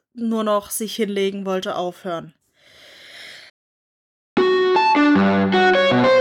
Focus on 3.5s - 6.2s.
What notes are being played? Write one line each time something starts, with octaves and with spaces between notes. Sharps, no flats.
F#4
A5
D4
G2
F#4
C#5
B2
C5